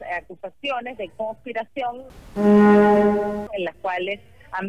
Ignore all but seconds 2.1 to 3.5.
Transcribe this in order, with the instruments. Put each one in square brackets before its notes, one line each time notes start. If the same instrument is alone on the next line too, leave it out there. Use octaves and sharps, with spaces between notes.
[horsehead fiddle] G#3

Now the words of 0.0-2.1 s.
acusaciones de conspiración